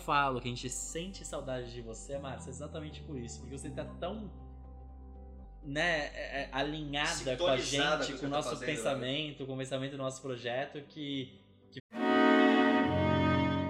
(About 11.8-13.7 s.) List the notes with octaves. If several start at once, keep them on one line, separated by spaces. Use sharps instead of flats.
A#3 C4 C#4 D#4 F#4 A4
F#2 A#2 C#3 D#4